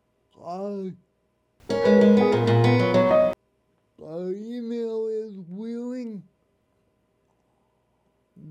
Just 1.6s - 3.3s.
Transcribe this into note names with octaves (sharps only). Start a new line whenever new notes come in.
C#4 A#4
G#3 B4
G#3 A#4
B3 G#4
A#2 A#4
A#2
B3
F#3
F#3 C#5
D#5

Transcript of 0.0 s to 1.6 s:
our,